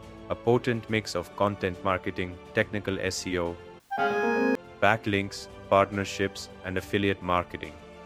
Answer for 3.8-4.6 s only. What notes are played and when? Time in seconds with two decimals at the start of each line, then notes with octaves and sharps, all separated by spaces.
3.92 G5
3.98 G#3 F5 G#5
4.11 G#3
4.23 A#3
4.36 C4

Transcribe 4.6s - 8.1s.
backlinks, partnerships, and affiliate marketing,